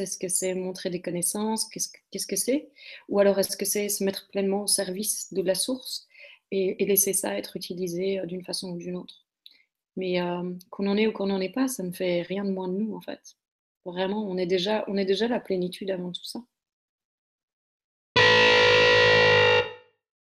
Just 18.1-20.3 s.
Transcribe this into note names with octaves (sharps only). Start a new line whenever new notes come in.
A4 B4